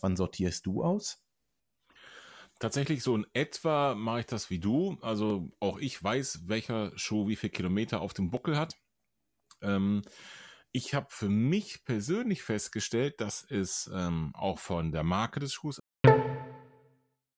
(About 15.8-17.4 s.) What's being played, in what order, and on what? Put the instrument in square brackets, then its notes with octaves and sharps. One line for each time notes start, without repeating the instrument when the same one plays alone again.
[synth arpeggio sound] C3 A4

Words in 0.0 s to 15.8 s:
Wann sortierst du aus? Tatsächlich so in etwa mache ich das wie du. Also auch ich weiß, welcher Schuh wie viel Kilometer auf dem Buckel hat. Ähm, ich habe für mich persönlich festgestellt, dass es ähm, auch von der Marke des Schuhs